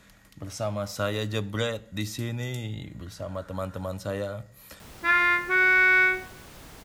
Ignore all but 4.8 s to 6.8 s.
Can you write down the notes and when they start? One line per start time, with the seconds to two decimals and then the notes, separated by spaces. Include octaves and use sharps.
5.04 F4
5.49 F#4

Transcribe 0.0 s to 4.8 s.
bersama saya Jebret di sini bersama teman-teman saya.